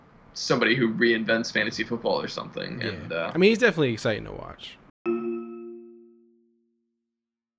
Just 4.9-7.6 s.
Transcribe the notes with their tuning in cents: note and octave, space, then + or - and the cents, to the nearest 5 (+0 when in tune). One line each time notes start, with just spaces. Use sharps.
A#3 -10 F4 +0